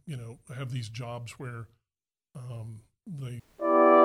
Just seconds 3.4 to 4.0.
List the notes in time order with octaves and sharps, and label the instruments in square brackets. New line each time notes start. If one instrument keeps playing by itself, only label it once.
[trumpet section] B3 E4 G4 D5